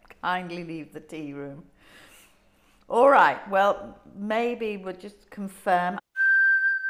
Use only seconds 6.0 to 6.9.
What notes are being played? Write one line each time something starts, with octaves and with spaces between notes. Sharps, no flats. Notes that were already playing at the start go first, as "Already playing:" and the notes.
G6